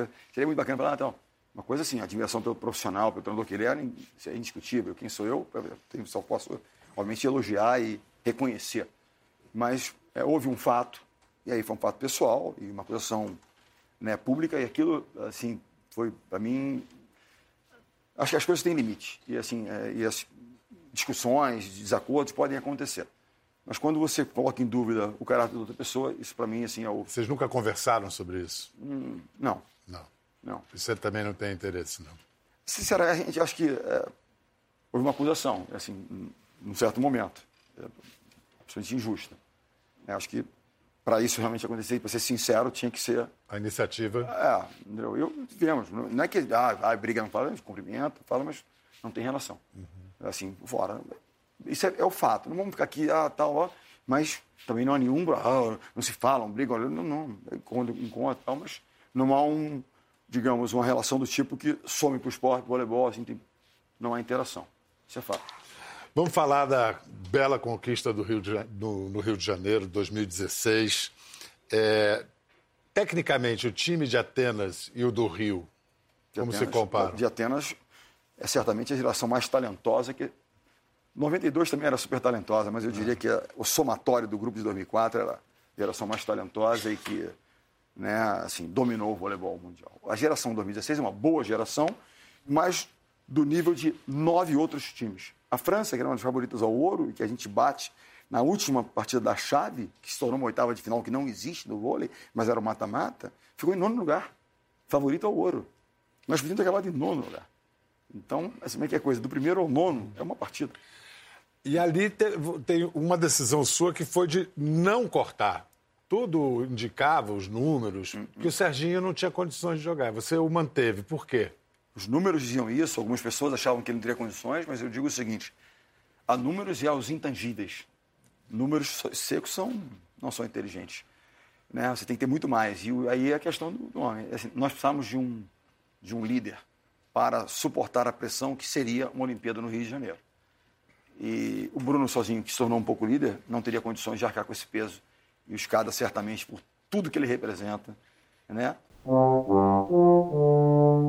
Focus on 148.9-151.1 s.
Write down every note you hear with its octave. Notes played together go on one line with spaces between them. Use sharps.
C3
G2
F3
D3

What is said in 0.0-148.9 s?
seria muito bacana falar, ah, então, uma coisa assim, admiração pelo profissional, pelo treinador que ele é, é indiscutível. Quem sou eu? eu só posso, obviamente, elogiar e reconhecer. Mas é, houve um fato, e aí foi um fato pessoal, e uma acusação né, pública, e aquilo, assim, foi, para mim, acho que as coisas têm limite. E, assim, é, e as discussões, desacordos podem acontecer. Mas quando você coloca em dúvida o caráter da outra pessoa, isso para mim assim é o Vocês nunca conversaram sobre isso? não, Não. não. Você também não tem interesse, não. Sinceramente, acho que é, houve uma acusação, assim, num certo momento, é, absolutamente injusta. É, acho que para isso realmente acontecer, para ser sincero, tinha que ser A iniciativa. É, entendeu? Eu vivemos. Não é que ah, ah, briga não fala, cumprimenta, fala, mas não tem relação. Assim, fora. Isso é, é o fato. Não vamos ficar aqui, ah, tal, ó, mas também não há nenhum, ah, não se falam, brigam, não, não, encontro, encontro, tal, mas não há um, digamos, uma relação do tipo que some para o esporte, voleibol, assim, tem, não há interação. Isso é fato. Vamos falar da bela conquista do Rio de, no, no Rio de Janeiro, 2016. É, tecnicamente, o time de Atenas e o do Rio, De como se Atenas- comparam? De Atenas é certamente a geração mais talentosa que 92 também era super talentosa, mas eu diria que o somatório do grupo de 2004 era a geração mais talentosa e que, né, assim, dominou o voleibol mundial. A geração de 2016 é uma boa geração, mas do nível de nove outros times. A França, que era uma das favoritas ao ouro e que a gente bate na última partida da chave, que se tornou uma oitava de final que não existe no vôlei, mas era o mata-mata, ficou em nono lugar, favorito ao ouro. Nós podíamos ter acabado em nono lugar. Então, assim, é que é coisa? Do primeiro ao nono é uma partida. E ali te- tem uma decisão sua que foi de não cortar. Tudo indicava, os números, que o Serginho não tinha condições de jogar. Você o manteve. Por quê? Os números diziam isso, algumas pessoas achavam que ele não teria condições, mas eu digo o seguinte: há números e há os intangíveis. Números secos são, não são inteligentes. Né? Você tem que ter muito mais. E aí é a questão do do homem. Assim, nós precisamos de um, de um líder para suportar a pressão que seria uma Olimpíada no Rio de Janeiro. E o Bruno sozinho, que se tornou um pouco líder, não teria condições de arcar com esse peso. E o Escada, certamente, por tudo que ele representa, né?